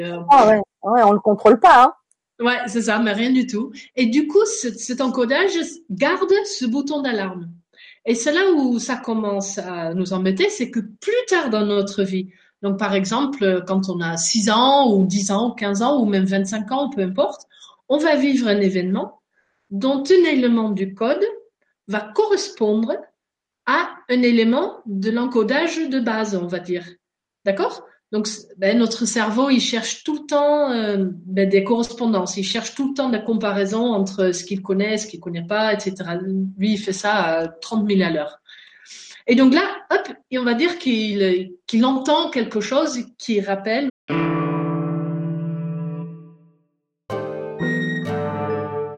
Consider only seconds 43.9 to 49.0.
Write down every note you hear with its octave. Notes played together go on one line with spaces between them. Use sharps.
D3 E3
D#3 A3 D4 G4 C5
E3 F#3 B3 A#6
G#2 D3 A3 D4
A5